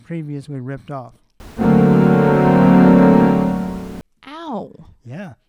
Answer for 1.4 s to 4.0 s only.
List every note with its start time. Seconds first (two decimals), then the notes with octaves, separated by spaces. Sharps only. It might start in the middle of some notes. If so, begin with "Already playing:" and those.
1.59 D3 F#3 A3 A#3 C4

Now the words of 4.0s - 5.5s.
Ow. Yeah.